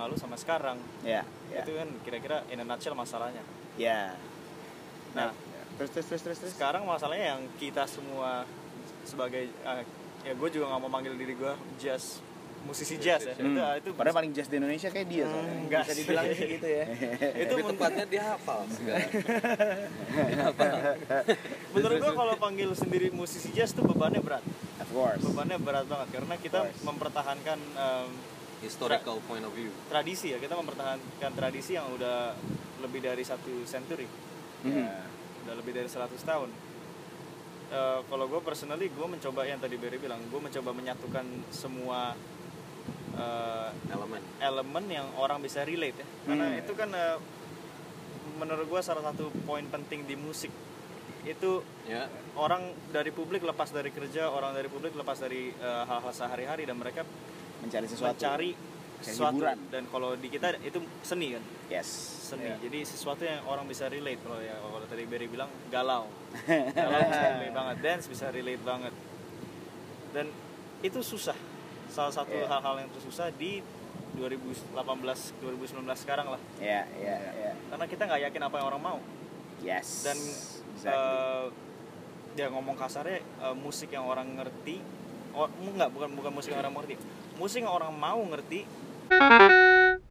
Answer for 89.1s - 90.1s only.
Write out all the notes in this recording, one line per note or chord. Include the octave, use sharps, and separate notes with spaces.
F#4
C#4
A#3
G3
F#4